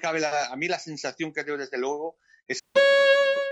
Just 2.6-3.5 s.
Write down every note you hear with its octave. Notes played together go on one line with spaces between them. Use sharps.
C#5